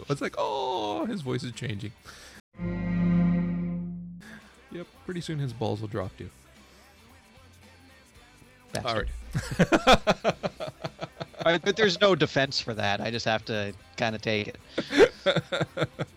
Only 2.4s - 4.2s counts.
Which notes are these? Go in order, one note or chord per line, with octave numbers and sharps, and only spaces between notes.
G#1 F3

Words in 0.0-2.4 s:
I was like, oh, his voice is changing.